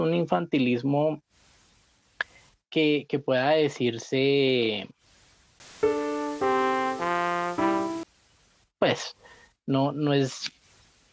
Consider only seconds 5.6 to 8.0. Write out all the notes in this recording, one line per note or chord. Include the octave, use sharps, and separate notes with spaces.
D4 A4
C4 G4
F3
G3 E4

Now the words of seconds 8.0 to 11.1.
pues, no, no es